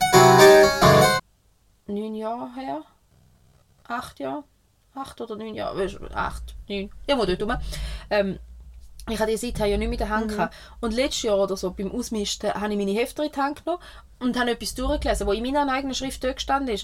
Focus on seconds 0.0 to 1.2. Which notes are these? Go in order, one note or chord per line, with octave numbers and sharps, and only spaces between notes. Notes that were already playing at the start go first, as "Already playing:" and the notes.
F#5
C3 F#3 C4 E4 F#4 B4
G#3 D#4 G4 C#5 G5 A5
C#4
F#2 A2 C#3 E3 G#3 D4
C5 F#5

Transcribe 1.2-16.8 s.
neun Jahre her. Acht Jahre. Acht oder neun Jahre. Weisst du, Acht, neun. Ja, wo dort rum. Ähm, ich hatte die Seite ja nicht mit der Mhm. Hand. gehabt. Und letztes Jahr oder so, beim Ausmisten, habe ich meine Hefte in die Hand genommen und habe etwas durchgelesen, wo in meiner eigenen Schrift dort gestanden ist.